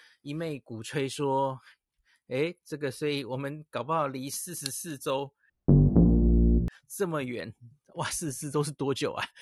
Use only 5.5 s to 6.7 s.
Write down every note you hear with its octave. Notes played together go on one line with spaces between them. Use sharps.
G1
A#1